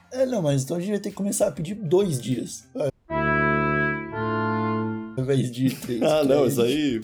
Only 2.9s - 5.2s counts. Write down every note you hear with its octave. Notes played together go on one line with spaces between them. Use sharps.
D2 E4
A2 A3 D4 F4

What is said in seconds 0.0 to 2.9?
É, não, mas então a gente vai ter que começar a pedir dois dias ao